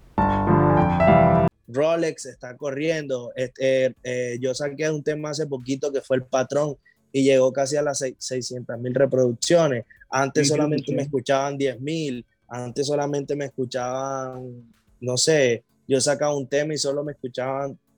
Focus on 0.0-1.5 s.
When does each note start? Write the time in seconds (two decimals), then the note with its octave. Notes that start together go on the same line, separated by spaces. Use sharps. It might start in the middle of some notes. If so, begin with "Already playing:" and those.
0.18 G1 A5
0.47 G2 D3 F3
0.70 G#5
0.77 F2 G5
1.00 E5
1.07 C3 E3 G3 F5